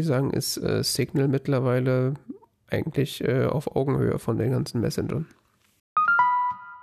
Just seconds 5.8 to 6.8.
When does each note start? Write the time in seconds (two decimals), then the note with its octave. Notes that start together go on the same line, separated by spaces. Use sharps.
5.97 D#6
6.08 F6
6.19 B5